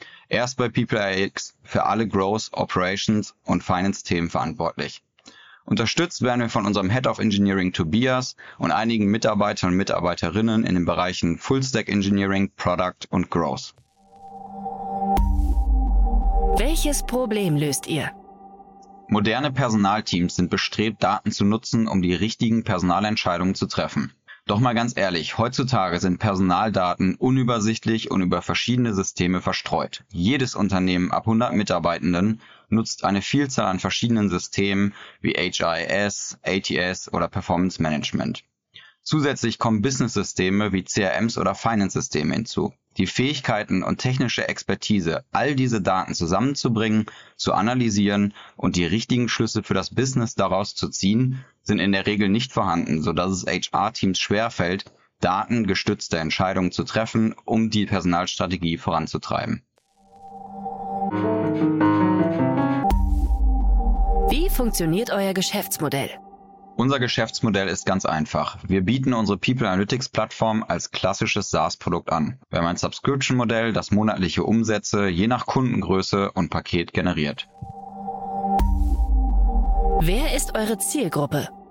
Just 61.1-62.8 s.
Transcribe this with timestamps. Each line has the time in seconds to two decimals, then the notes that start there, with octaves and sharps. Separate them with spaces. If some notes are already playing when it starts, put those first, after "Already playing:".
Already playing: G#2 F#3
61.23 A3
61.43 D#3
61.61 D#3
61.81 G#2
62.00 F#3
62.19 E3
62.39 C3
62.57 C#4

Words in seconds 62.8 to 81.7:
Wie funktioniert euer Geschäftsmodell? Unser Geschäftsmodell ist ganz einfach. Wir bieten unsere People Analytics Plattform als klassisches SaaS-Produkt an. Wir haben ein Subscription-Modell, das monatliche Umsätze je nach Kundengröße und Paket generiert. Wer ist eure Zielgruppe?